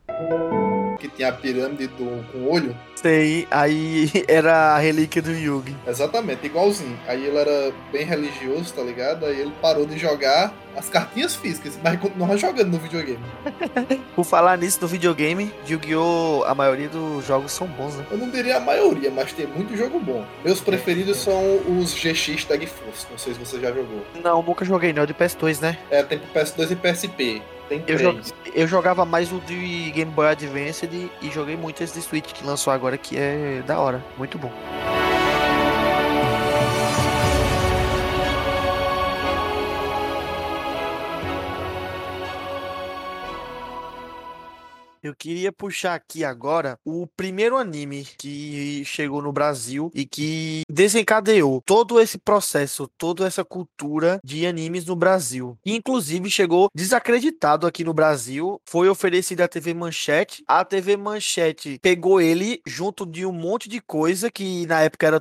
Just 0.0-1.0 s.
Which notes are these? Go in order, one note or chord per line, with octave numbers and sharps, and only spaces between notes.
E5
E3
B4
G2 A4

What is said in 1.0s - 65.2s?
Que tinha a pirâmide do, com o olho. Sei, aí era a relíquia do Yugi. Exatamente, igualzinho. Aí ele era bem religioso, tá ligado? Aí ele parou de jogar as cartinhas físicas, mas continuava jogando no videogame. Por falar nisso do videogame, Yu-Gi-Oh! a maioria dos jogos são bons, né? Eu não diria a maioria, mas tem muito jogo bom. Meus preferidos são os GX Tag Force, não sei se você já jogou. Não, nunca joguei não, é de PS2, né? É, tem pro PS2 e PSP. Tem Eu, eu jogava mais o de Game Boy Advance e, e joguei muito esse de Switch que lançou agora, que é da hora. Muito bom. Eu queria puxar aqui agora o primeiro anime que chegou no Brasil e que desencadeou todo esse processo, toda essa cultura de animes no Brasil. E, inclusive chegou desacreditado aqui no Brasil, foi oferecido à TV Manchete. A TV Manchete pegou ele junto de um monte de coisa que na época era